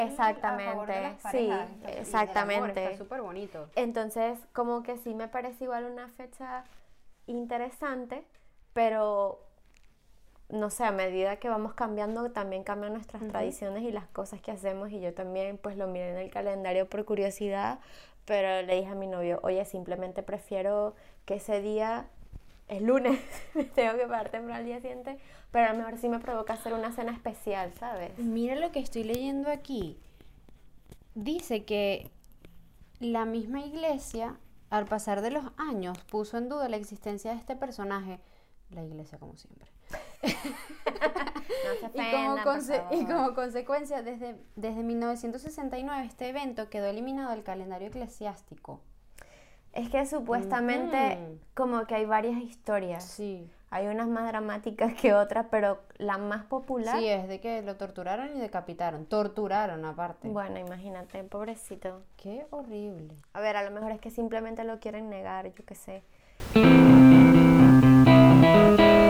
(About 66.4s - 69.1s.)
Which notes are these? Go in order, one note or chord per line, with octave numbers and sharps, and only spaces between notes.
A3
E3 C4
C3
E3
E3
C3
C3
C3 E4
E3
E4
G#3
G#3 E4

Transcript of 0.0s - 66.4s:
Exactamente, A favor de las sí, y del amor, exactamente. Está súper bonito. Entonces, como que sí me parece igual una fecha interesante, pero no sé, a medida que vamos cambiando, también cambian nuestras tradiciones y las cosas que hacemos. Y yo también, pues lo miré en el calendario por curiosidad, pero le dije a mi novio, oye, simplemente prefiero que ese día es lunes, tengo que parar temprano al día siguiente, pero a lo mejor sí me provoca hacer una cena especial, ¿sabes? Mira lo que estoy leyendo aquí. Dice que la misma iglesia, al pasar de los años, puso en duda la existencia de este personaje. La iglesia, como siempre. No se Y como, conse- y como consecuencia, desde, desde 1969 este evento quedó eliminado del calendario eclesiástico. Es que supuestamente como que hay varias historias. Sí. Hay unas más dramáticas que otras, pero la más popular... Sí, es de que lo torturaron y decapitaron. Torturaron aparte. Bueno, imagínate, pobrecito. Qué horrible. A ver, a lo mejor es que simplemente lo quieren negar, yo qué sé.